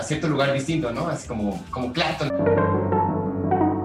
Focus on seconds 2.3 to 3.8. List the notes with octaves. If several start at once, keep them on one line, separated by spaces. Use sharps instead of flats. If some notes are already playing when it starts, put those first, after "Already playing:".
Already playing: F#2 D5
G1
A#4
G1 C5
F#3
F#3 A4
G1
F#2
G1
F#4
D#4